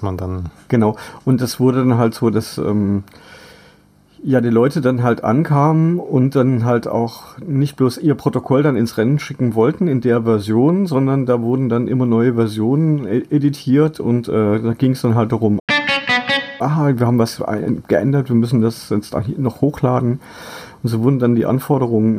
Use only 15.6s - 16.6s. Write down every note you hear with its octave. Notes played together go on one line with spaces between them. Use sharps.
D4
C#4
B3
C#4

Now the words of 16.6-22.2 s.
ah, wir haben was geändert, wir müssen das jetzt noch hochladen. Und so wurden dann die Anforderungen